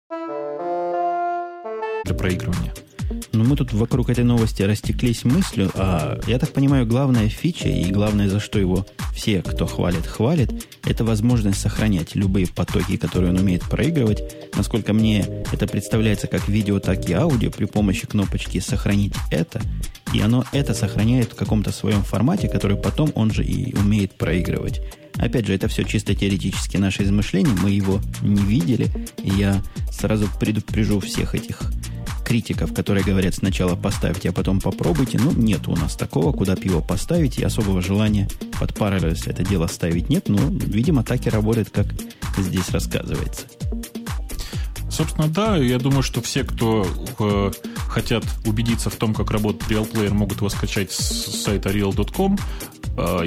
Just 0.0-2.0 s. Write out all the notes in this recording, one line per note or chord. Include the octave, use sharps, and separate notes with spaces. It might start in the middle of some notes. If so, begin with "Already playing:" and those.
E4
D3
F3
F4
A3
A4